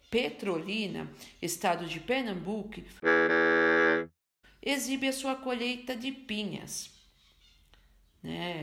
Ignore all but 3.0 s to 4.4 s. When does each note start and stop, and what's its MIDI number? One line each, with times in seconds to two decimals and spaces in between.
3.05 3.28 40
3.29 3.98 40